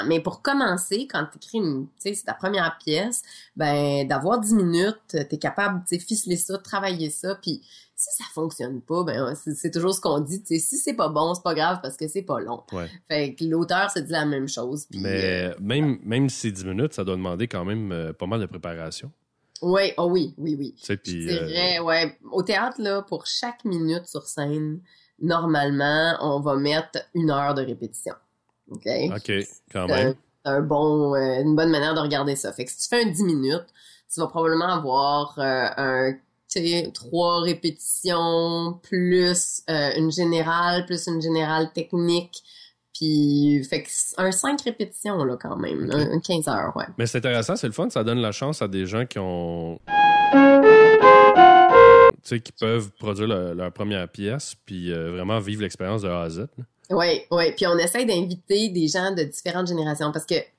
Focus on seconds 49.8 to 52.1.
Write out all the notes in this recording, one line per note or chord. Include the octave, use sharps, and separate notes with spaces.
G#5
C#4 C#5
A4
G#4 C5
F4 F#5
A#4 C5